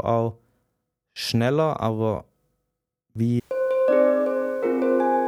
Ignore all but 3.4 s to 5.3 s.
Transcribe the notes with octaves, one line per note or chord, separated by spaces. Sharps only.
C5
C5
C4 D#4 G#4 D5
C5
C4 F4 G#4 A#4
C5
G#5